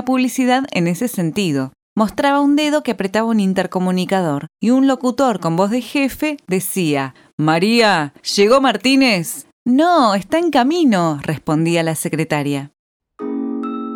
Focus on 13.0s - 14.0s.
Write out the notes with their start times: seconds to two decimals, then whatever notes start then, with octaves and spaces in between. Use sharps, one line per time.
13.19 A#3 C#4 E4 G#4 D#6
13.63 E6